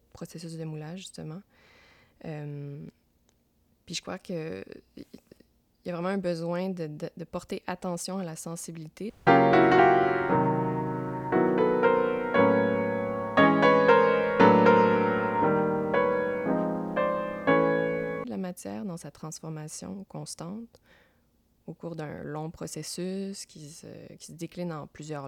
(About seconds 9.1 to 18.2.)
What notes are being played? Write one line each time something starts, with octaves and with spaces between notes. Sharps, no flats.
C#3 F#3 A#3 C#4 F4 G4
E4 F#4
F#4
F4 G4
C3 D#3 F#3
D#3 F#3 B3 E4 F#4
A4 B4
A#4 C5
A2 F#3 A#3 C#4 B4 C#5
E3 G#3 C#4 C#5 D#5
B4 C#5
A#4 C5
A2 F#3 A#3 D4 A4 B4
A#4 C5
D#3 G3 A#3
B4 C#5
F3 G#3 C4 D#4
C5 D5
E3 A3 C#4 B4 C#5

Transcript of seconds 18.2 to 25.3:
de la matière dans sa transformation constante au cours d'un long processus qui se, qui se décline en plusieurs